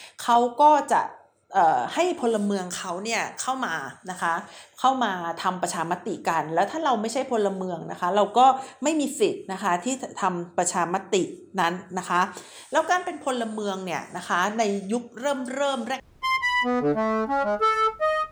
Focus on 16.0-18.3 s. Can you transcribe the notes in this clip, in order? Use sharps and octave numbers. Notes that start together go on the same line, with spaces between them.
C6
B5
B3
D3
A3
C#4
G#3
A4
D#5